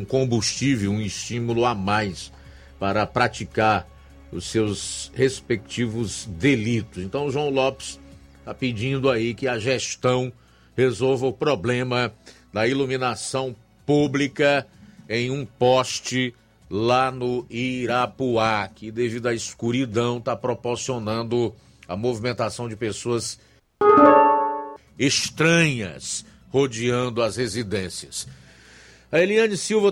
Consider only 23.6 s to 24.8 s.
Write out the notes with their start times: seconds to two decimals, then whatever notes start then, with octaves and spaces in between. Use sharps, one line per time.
23.81 G#4
23.89 A4
23.97 D4
24.05 C#5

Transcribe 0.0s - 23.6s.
combustível, um estímulo a mais para praticar os seus respectivos delitos. Então, o João Lopes está pedindo aí que a gestão resolva o problema da iluminação pública em um poste lá no Irapuá, que devido à escuridão está proporcionando a movimentação de pessoas